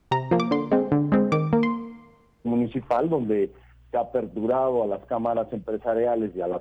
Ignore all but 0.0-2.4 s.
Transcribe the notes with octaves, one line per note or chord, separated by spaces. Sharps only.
C3 A#5
F3 A#3
D6
D3 C6
G#3 C4
D3
G#3 C4
D#3 D6
A#3
C6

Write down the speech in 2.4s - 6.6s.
municipal, donde se ha aperturado a las cámaras empresariales y a la